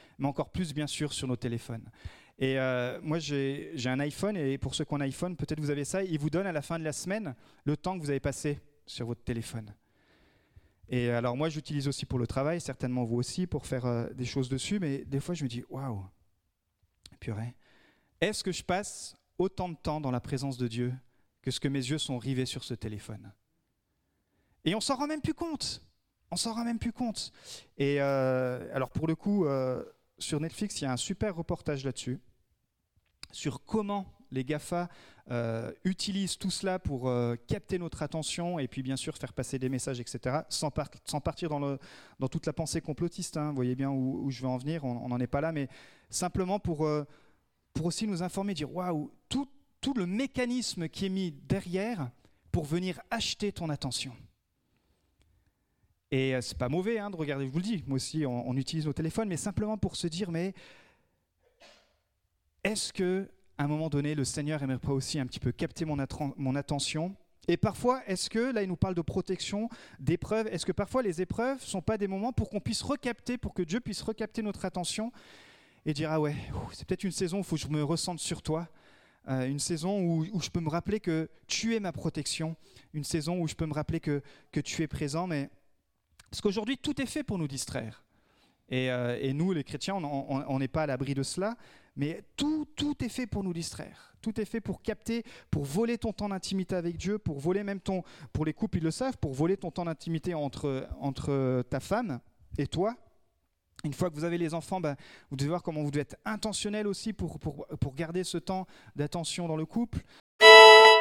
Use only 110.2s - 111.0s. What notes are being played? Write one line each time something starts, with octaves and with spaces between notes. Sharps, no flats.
A4 E5 B5